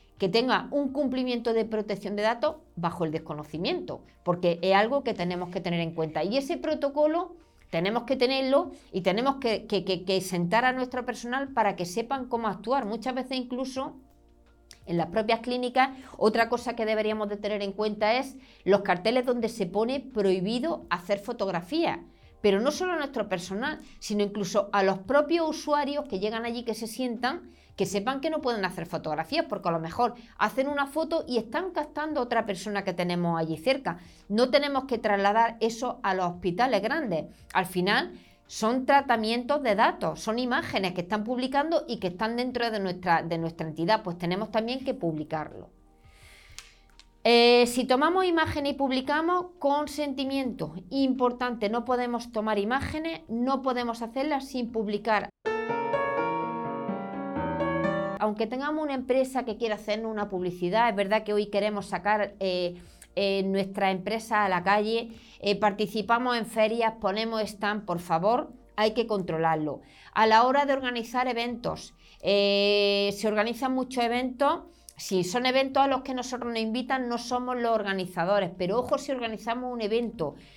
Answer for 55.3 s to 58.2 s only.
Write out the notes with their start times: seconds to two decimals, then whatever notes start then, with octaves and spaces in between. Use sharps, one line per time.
55.45 A#3 A4
55.69 C#3 A#4
55.93 C#3 C#5
56.17 E3 A#4
56.41 A#3
56.64 C#3
56.88 G3
57.13 C#4
57.36 E2
57.60 E3 C#5
57.84 G3 D5